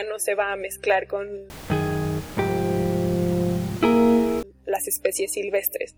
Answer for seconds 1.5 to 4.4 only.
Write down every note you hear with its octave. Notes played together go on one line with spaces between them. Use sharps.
F#2 D#3 G#4
C2 G#2 F3 G4
A#3 E4 G#4 A#4